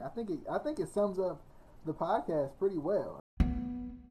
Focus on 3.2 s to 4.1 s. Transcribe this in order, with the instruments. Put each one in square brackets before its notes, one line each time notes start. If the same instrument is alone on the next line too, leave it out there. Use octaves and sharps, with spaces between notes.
[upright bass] B3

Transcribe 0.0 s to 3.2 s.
I think it, I think it sums up the podcast pretty well.